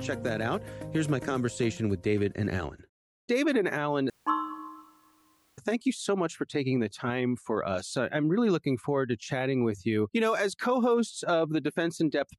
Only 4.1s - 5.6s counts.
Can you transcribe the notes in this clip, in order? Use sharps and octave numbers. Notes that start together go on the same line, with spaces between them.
D#4 C6 C#6 E6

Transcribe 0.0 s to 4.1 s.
check that out. Here's my conversation with David and Alan. David and Alan,